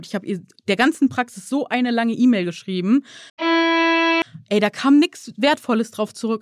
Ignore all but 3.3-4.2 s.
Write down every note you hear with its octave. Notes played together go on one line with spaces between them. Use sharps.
E4